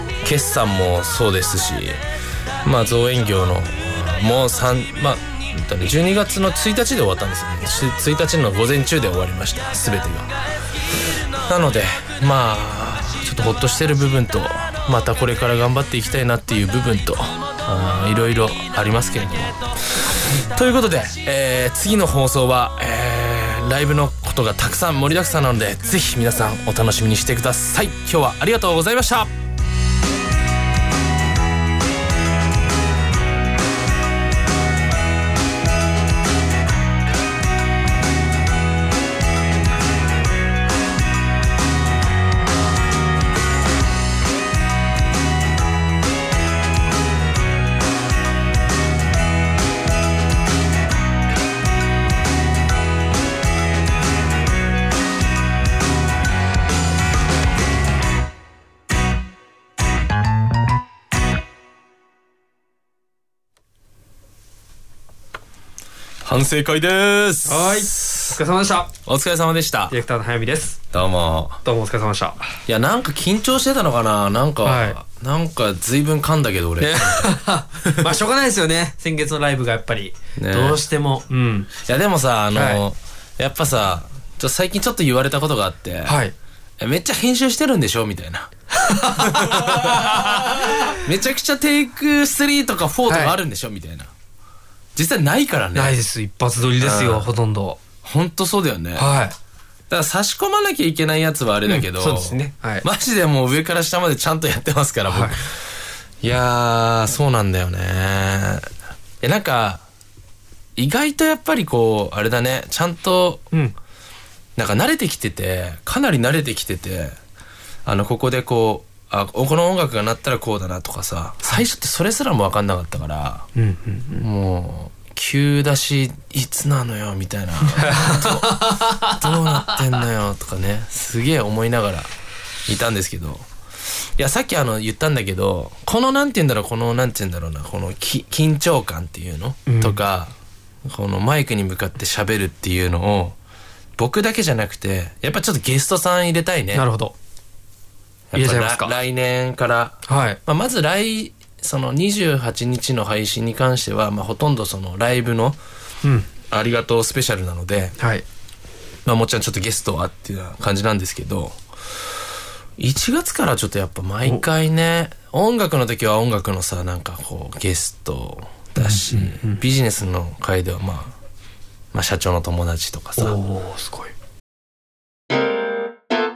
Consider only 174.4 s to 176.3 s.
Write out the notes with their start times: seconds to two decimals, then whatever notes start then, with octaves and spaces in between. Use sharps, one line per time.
175.30 E3 G3 G#3 A#3 C4 A#4
176.10 A#3 B3 F4 A4 E5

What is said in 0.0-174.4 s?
決算もそうですしまあ造園業のもう 3まあ 12月の1日で終わったんです よね。1日の午前中で終わりました。全てが。なのでまあちょっとほっとしてる部分とまたこれから頑張っていきたいなっていう部分といろいろありますけれども。ということで、えー次の放送は、えーライブのことがたくさん盛りだくさんなのでぜひ皆さんお楽しみにしてください。今日はありがとうございました。反省会です。はい。お疲れ様でした。お疲れ様でした。ディレクターの早見です。どうも。どうもお疲れ様でした。いやなんか緊張してたのかな？なんか、はなんか随分噛んだけど俺、ね。まあしょうがないですよね。先月のライブがやっぱり、ね。どうしても。うん。いやでもさあの、はやっぱさちょ最近ちょっと言われたことがあって、はい。めっちゃ編集してるんでしょ？みたいな。めちゃくちゃテイク3とか4とかあるんでしょ、みたいな。実際ないからね。ないです。一発撮りですよ、うんほとんど。ほんとそうだよね。はい。だから差し込まなきゃいけないやつはあれだけど、うんそうですねはいマジでもう上から下までちゃんとやってますから、僕。はいい、やー、そうなんだよね。え、なんか、意外とやっぱりこう、あれだね、ちゃんと、うん。なんか慣れてきてて、かなり慣れてきてて、あの、ここでこう、あ、この音楽が鳴ったらこうだなとかさ、最初ってそれすらもわかんなかったから、うんうん。もう、急だし、いつなのよ、みたいな。どどうなってんのよ、とかね、すげえ思いながらいたんですけど。いや、さっきあの言ったんだけど、このなんて言うんだろう、このなんて言うんだろうな、このき緊張感っていうの、うんとか、このマイクに向かって喋るっていうのを、僕だけじゃなくて、やっぱちょっとゲストさん入れたいね。なるほど。入れちゃいますか？来来年から。はい。まあ、まず来、その28日の配信に関しては、まあ、ほとんどそのライブの うん。ありがとうスペシャルなので、はい。まあもちろんちょっとゲストはっていう感じなんですけど、1月からちょっとやっぱ毎回ね、音楽の時は音楽のさ、なんかこうゲスト だし、ビジネスの回ではまあ、まあ社長の友達とかさ、おー、すごい。